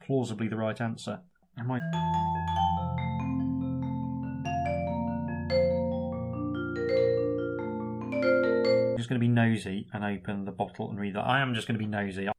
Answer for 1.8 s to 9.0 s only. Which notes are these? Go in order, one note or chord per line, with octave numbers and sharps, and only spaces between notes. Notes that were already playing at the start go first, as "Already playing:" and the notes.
Already playing: E3
F2 A5
G3 A5
F2
A5
F3 G5
C3
A3
C4
F3
C3
A3
C4
D3
F2 F5
F3 D5
A#3
D3
F2
F3 C5
A#3
G3
A#2
D4
F4
G3 A#4
C5
A#2 A#4
D4
F4
A3
A#2
C4
D5
F4 C5
A3 A#4
A#2 C5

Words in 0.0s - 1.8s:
plausibly the right answer. Am I